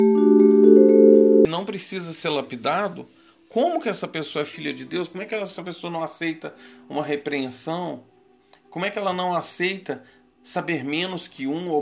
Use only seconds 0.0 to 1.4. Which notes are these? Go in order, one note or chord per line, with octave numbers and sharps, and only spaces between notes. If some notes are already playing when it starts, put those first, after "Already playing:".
Already playing: A3 G4
D4 F#4
A3 G4
G4
D4 F#4 A4
C5
A3 A4
D4 F#4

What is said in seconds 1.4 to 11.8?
não precisa ser lapidado, como que essa pessoa é filha de Deus? Como é que essa pessoa não aceita uma repreensão? Como é que ela não aceita saber menos que um ou